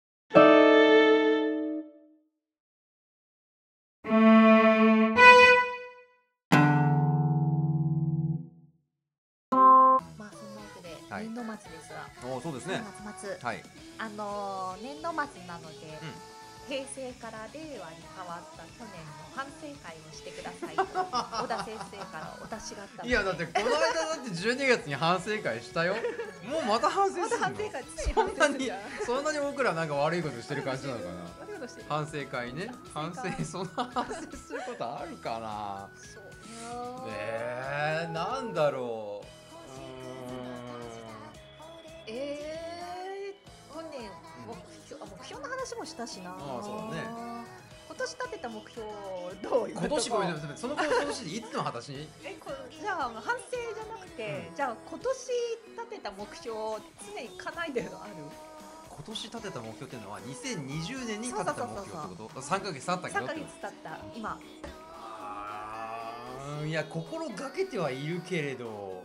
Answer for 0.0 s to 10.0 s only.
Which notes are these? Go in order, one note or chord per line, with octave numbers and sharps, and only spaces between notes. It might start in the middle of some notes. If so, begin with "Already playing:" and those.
D#4 A4 D5 E5
A3
B4
E2 D3
C4